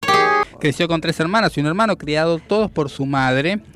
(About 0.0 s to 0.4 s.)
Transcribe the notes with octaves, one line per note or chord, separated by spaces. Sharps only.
C#5
G4
G#4